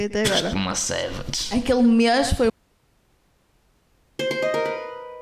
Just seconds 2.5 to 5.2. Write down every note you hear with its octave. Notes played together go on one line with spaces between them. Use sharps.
C5
C5
D#5
A#4
B4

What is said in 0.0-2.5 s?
até agora. Uma savage. Aquele mês foi